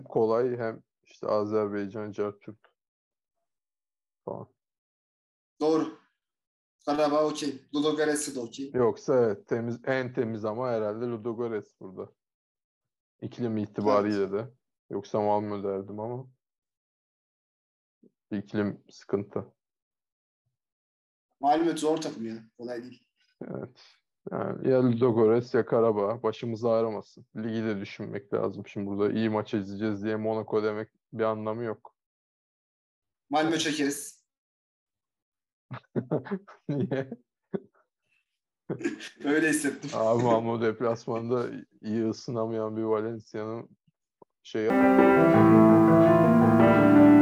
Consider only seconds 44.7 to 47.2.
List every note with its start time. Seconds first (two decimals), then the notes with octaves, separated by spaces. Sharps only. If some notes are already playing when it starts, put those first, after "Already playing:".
Already playing: G3 C4
44.81 G4
44.99 G3
45.16 E3
45.34 A2
45.52 A3
45.70 A2
45.88 E3
46.06 F4
46.24 A#3
46.41 A2
46.60 G3
46.77 D3
46.96 D4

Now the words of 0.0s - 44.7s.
kolay hem işte Azerbaycan, Cartürk falan. Doğru. Karabağ okey. Ludogorets de okey. Yoksa evet, temiz, en temiz ama herhalde Ludogorets burada. İklim itibariyle de. Yoksa Malmö derdim ama iklim sıkıntı. Malmö zor takım ya. Kolay değil. Evet. Yani ya Ludogorets ya Karabağ başımızı ağrımasın. Ligi de düşünmek lazım. Şimdi burada iyi maç izleyeceğiz diye Monaco demek bir anlamı yok. Malmö çekeriz. Niye? Öyle hissettim. Abi Malmö deplasmanda iyi ısınamayan bir Valencia'nın şeyi